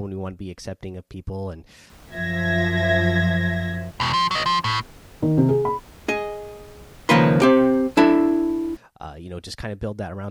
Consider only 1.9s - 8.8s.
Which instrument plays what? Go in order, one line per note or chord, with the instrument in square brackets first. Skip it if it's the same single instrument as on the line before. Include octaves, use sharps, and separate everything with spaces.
[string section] F#2 F3 E5 G#6 A#6
[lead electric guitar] E2 B2
F3
F#3 D#5
F3
A2
[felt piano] D#3
C3
G#4
B5
[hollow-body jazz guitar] G#4 D#5
C#2 D#3 F3 A#3 B4 C6
C4 G4
D4 E4 A4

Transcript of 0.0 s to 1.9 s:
when we want to be accepting of people and,